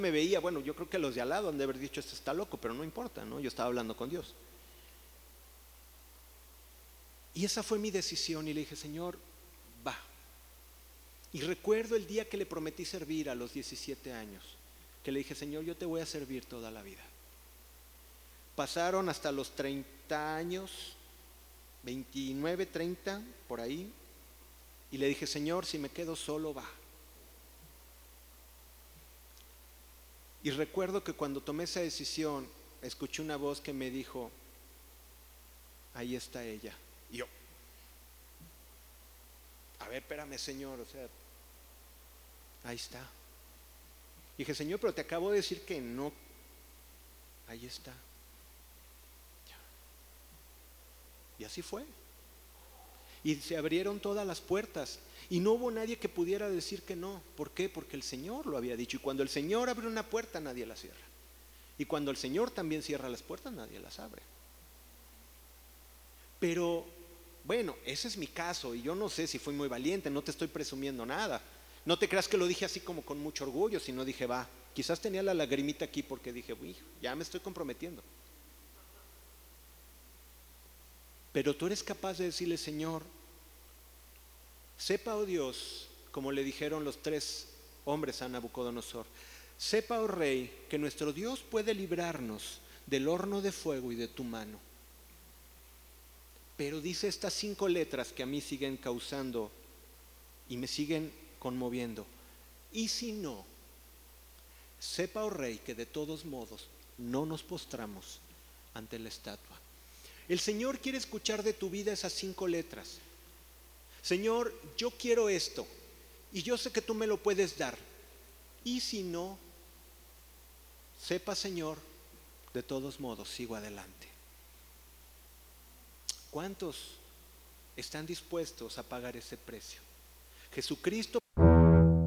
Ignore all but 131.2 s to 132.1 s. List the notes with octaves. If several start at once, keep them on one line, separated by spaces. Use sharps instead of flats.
E2